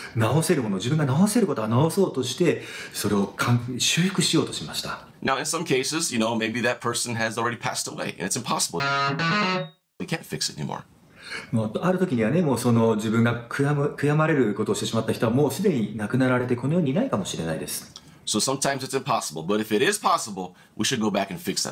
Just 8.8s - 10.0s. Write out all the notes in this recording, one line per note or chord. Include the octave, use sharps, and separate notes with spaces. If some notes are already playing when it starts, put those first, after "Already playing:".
Already playing: C#3
E3
G#3
F#3